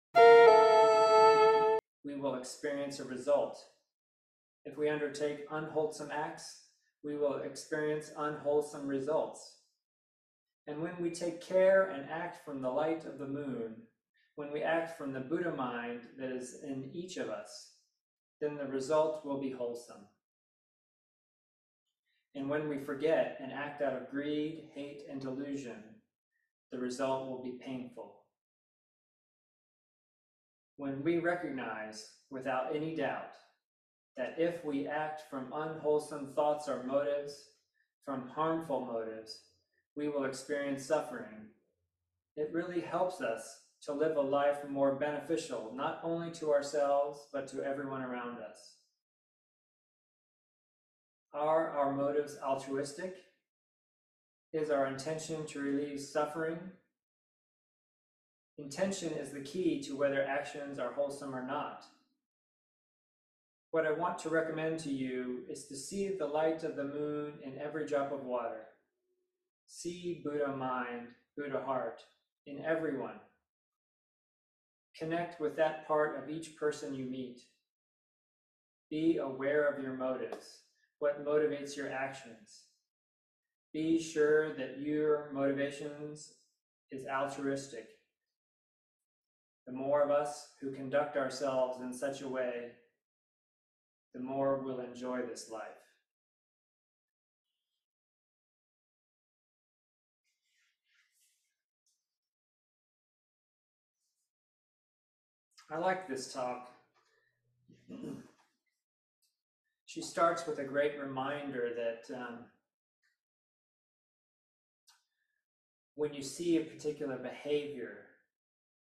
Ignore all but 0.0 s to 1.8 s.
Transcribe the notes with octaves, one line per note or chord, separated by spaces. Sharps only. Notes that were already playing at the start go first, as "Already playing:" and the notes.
A#4 F5
A4 E5
A4